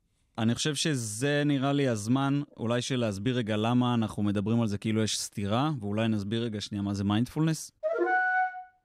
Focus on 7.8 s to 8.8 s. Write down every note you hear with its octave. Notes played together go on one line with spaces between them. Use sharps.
D#5
E5
A#4
F4
F#5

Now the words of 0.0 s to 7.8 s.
אני חושב שזה נראה לי הזמן אולי של להסביר רגע למה אנחנו מדברים על זה כאילו יש סתירה, ואולי נסביר רגע שנייה מה זה מיינדפולנס.